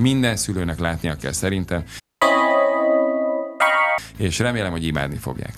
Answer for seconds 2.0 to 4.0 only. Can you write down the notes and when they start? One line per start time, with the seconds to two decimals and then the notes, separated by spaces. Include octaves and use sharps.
2.21 C4 C#4 E4 C#5 D#5 B5
3.60 D#5 F5 G5 A#5 B5 C#6